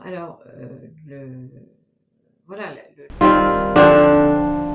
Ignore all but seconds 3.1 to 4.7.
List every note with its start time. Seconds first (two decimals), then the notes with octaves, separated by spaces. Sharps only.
3.21 D#3 G3 C4 F4
3.76 D3 F3 C4 D4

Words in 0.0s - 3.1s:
Alors, voilà,